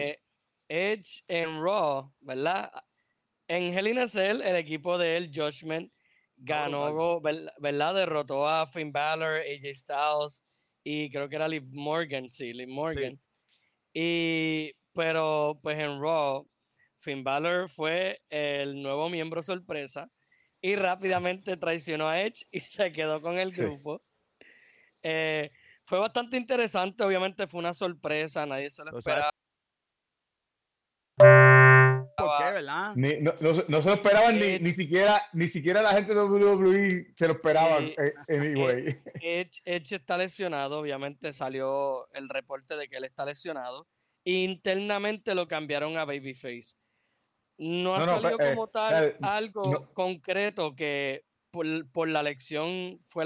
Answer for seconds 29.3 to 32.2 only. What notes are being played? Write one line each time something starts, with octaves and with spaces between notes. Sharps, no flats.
C3 D5